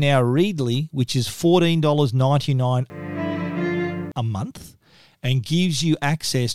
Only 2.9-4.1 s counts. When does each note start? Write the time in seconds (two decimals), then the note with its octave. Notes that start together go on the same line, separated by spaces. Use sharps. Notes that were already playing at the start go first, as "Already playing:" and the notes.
Already playing: G2 D3 F3
3.16 E4
3.55 F4